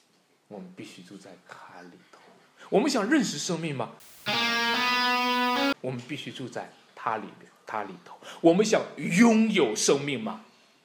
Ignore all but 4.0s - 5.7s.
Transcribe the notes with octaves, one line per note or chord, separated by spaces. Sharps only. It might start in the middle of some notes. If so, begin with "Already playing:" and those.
G#3
A#3
B3
C#4